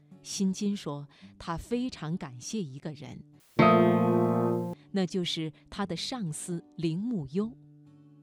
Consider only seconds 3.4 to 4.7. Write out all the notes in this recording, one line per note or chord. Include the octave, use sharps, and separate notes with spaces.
A#2 F3 A3 D#6